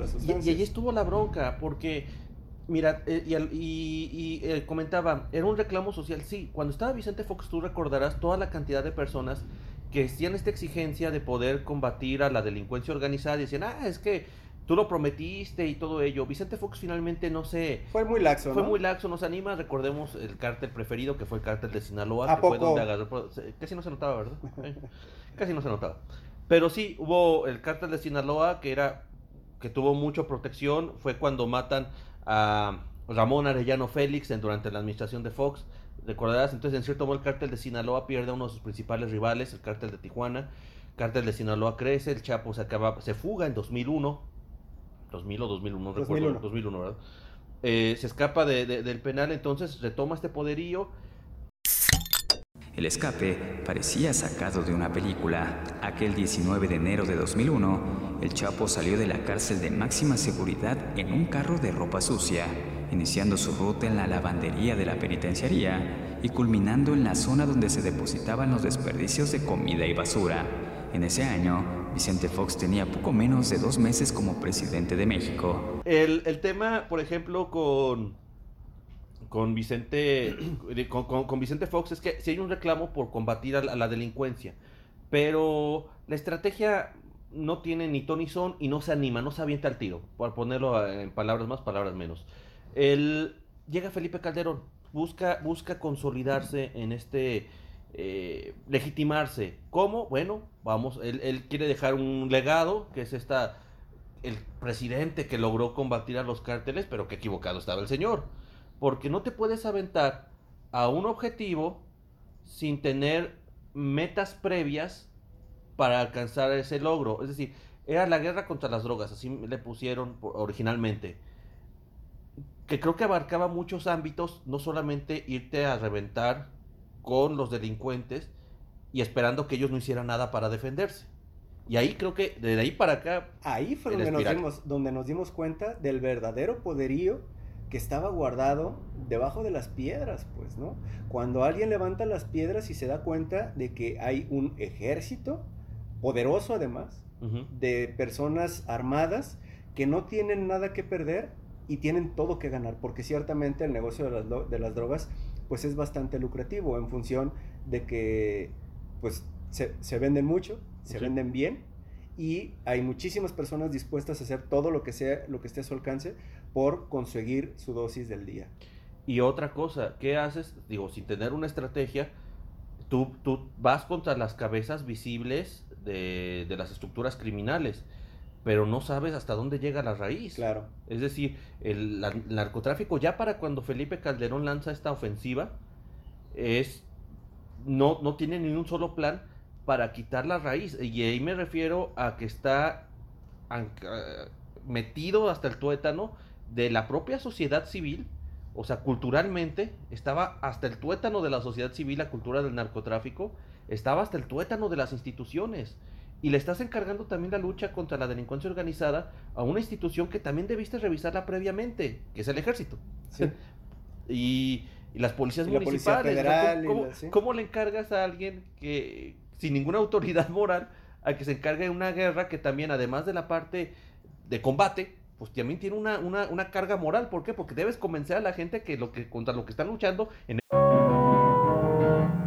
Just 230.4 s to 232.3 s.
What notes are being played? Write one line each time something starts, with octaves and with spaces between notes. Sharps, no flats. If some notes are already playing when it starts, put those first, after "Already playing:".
C#2 C#5
B2 G3
C#2 B4
B2 G3
E1
D#2 D#3 G#3
E1 A#4
D#2 D#3 G#3
F2